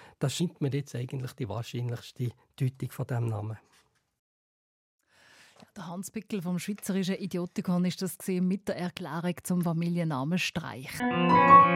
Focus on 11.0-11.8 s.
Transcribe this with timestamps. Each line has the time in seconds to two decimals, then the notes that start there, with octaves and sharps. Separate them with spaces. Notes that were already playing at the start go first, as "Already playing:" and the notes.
Already playing: B3
11.11 F3
11.29 B5
11.35 C#4
11.48 C#6
11.60 F3